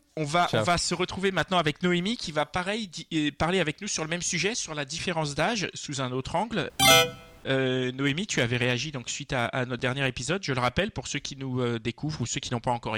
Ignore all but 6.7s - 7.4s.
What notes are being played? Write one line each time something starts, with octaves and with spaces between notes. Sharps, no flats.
B4 E5 G5 C6 D6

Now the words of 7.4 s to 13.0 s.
Euh, Noémie, tu avais réagi donc suite à, à notre dernier épisode. Je le rappelle pour ceux qui nous euh, découvrent ou ceux qui n'ont pas encore